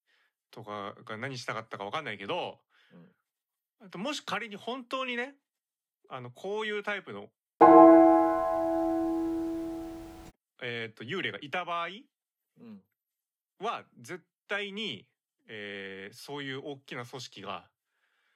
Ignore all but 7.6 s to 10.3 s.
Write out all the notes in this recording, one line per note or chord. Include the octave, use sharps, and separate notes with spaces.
E4 A#4 F#5 G#5 C6